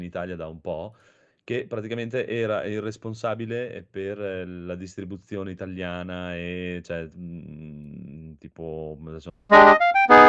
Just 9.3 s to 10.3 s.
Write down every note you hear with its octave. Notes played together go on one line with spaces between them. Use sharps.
G#3 D4 G4 D#5
D#5
F5
G5
B3 D#4 G#4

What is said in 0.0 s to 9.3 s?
Italia da un po', che praticamente era il responsabile per eh, la distribuzione italiana e cioè, mh, tipo, adesso